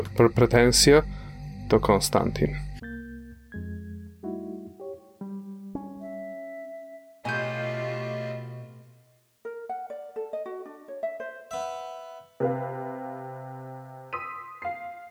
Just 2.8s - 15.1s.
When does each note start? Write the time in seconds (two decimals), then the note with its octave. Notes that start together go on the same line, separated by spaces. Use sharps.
2.81 C2 A#3 G6 A6
3.52 F2 G#3 G#6
4.23 G3 A3 D#4 E4 F#4
4.80 G4 C#5
5.21 G3
5.75 C#4
6.01 E5
7.25 B2 A3 F4 G4 C#5 D#5 G#5 G6
9.45 A#4
9.69 F#5
9.90 D5
10.16 A4
10.33 D#5
10.46 F#4
10.65 D4
10.88 C#5
11.03 E5
11.20 C5
11.51 B3 E5
12.40 C3 B4 F5
14.13 C6 D#6 E6 B6 D#7
14.62 F5 C7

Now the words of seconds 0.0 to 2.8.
pretensje, to Konstantin.